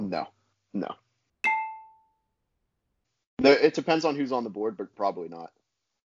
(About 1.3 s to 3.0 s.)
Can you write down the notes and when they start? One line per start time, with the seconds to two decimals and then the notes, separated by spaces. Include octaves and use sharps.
1.44 A5 C7 E7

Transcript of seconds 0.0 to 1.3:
No. No.